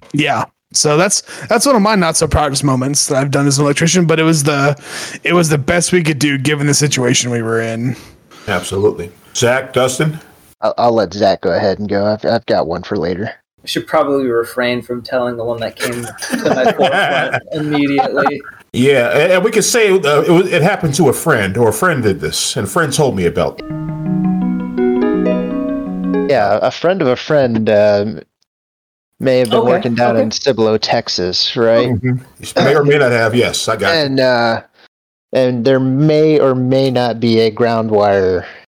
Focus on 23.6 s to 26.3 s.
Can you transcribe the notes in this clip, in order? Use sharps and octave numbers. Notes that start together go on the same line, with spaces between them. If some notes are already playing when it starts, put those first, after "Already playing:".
Already playing: D#4
D#3
D#3
F#3
F#3
B3
B3
B3 F#4
B3
D#4 G#4
F#3
B4 D#5
B3
C#4
C#4
F#3
C#4
G#4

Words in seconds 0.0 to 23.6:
Yeah. So that's that's one of my not so proudest moments that I've done as an electrician, but it was the it was the best we could do given the situation we were in. Absolutely. Zach, Dustin? I'll, I'll let Zach go ahead and go. I've, I've got one for later. I should probably refrain from telling the one that came to my forefront immediately. Yeah, and we could say uh, it, was, it happened to a friend, or a friend did this, and a friend told me about.